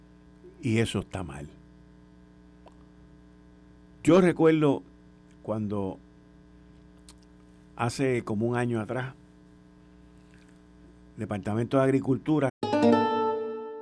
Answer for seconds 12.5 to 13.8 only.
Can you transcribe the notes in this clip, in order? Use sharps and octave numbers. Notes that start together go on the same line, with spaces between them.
G#4
D4
A#3
A4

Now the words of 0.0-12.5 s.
y eso está mal. Yo recuerdo cuando hace como un año atrás, el Departamento de Agricultura